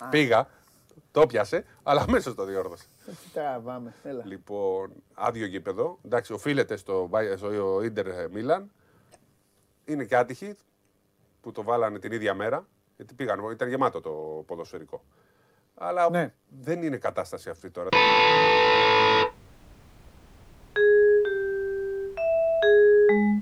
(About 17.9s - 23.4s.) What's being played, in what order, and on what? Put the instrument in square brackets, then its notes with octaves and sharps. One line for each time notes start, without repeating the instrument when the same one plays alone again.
[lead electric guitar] A4 B4
[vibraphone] G#4
G4
E5
G#4
G#3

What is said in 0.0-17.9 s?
Πήγα, το πιάσε, αλλά αμέσως το διόρθωσε. Ε, Τι τραβάμε, έλα. Λοιπόν, άδειο γήπεδο. Εντάξει, οφείλεται στο, Μπάι- στο Ιντερ Μίλαν. Είναι και άτυχοι που το βάλανε την ίδια μέρα. Γιατί πήγαν, ήταν γεμάτο το ποδοσφαιρικό. Αλλά Ναι. δεν είναι κατάσταση αυτή τώρα.